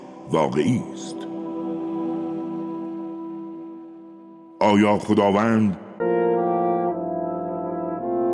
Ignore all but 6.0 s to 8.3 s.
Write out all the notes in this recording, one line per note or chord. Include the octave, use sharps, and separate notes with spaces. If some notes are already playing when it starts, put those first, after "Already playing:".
Already playing: A2 F3 A#3 A#4
G4
A1 G2 F3 E4
C2 A#2 A3 C4 F4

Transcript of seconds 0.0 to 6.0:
واقعی است. آیا خداوند